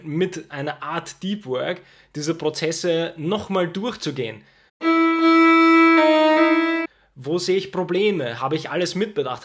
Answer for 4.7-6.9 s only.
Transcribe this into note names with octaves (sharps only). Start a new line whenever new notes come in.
E4
E4
D#4
E4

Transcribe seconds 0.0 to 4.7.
mit einer Art Deep Work diese Prozesse nochmal durchzugehen.